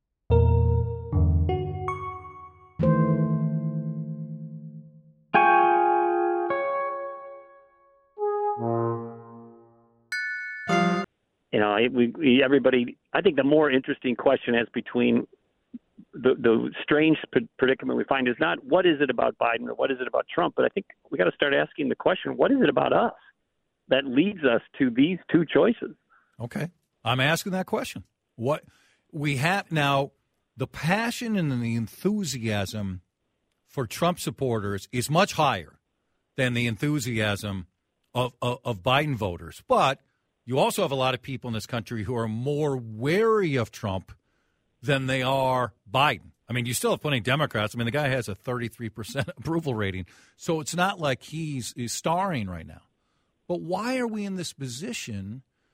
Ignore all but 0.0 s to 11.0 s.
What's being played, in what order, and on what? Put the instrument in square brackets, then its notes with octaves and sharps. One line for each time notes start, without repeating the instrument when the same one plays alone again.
[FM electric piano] E2 A#2 A#4
E2 G2 D3
F#4
C#6
[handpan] D#3 E3 A3 C5
[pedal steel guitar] F4 G#4 G5 G#5 C#6
C#5
[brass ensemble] G#4
A#2
[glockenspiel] F#6 A6 C#7
[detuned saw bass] F3 [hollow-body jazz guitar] G3 [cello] F5 [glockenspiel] D#6 C7